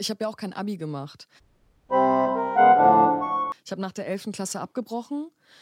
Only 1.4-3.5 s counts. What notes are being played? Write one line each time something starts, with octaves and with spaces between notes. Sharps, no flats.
C3 G3 C4 C5 B5
A#4
C#3 G#3 B3 F5 F#5
A2 D3 F3 D4
C#6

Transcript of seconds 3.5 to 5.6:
Ich habe nach der 11. Klasse abgebrochen